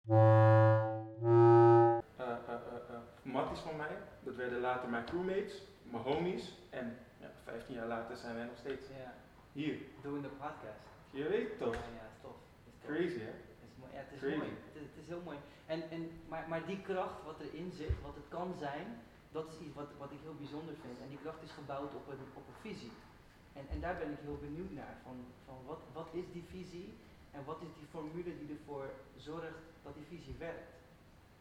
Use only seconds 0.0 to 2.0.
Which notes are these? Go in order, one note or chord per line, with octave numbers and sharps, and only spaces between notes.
A2
A#2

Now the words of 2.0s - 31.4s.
eh, matties van mij, dat werden later mijn crewmates, mijn homies. En ja, 15 jaar later zijn wij nog steeds Ja, hier. doing the podcast. Je weet toch? Ja, ja, is tof. Is tof. Crazy hè? Het is mooi. Ja, het is Crazy. mooi. Het is, het is heel mooi. En, en, maar, maar die kracht wat erin zit, wat het kan zijn, dat is iets wat, wat ik heel bijzonder vind. En die kracht is gebouwd op een, op een visie. En, en daar ben ik heel benieuwd naar. Van, van wat, wat is die visie en wat is die formule die ervoor zorgt dat die visie werkt?